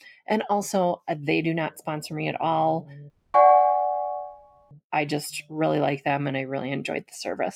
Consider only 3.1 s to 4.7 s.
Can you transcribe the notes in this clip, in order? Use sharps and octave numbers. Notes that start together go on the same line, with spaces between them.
D5 F#5 G#5 C#6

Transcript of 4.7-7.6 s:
I just really like them and I really enjoyed the service.